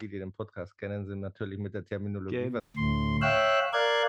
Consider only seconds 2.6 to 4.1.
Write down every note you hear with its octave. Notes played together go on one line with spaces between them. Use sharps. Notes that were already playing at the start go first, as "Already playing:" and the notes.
D2 A2 C6
C#5 E5 F5 G5 E6 F#6
A#4 D5 F5 F#6 G#6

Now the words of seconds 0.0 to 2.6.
Die, die den Podcast kennen, sind natürlich mit der Terminologie genau.